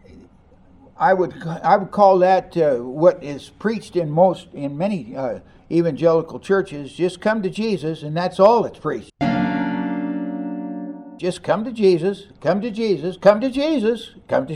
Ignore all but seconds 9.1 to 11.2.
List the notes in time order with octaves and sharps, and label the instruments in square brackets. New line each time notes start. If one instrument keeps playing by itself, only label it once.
[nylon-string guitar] F#3 G#3 A#3 C#4 D4 F5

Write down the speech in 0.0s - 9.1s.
I would I would call that uh, what is preached in most in many uh, evangelical churches. Just come to Jesus, and that's all that's preached.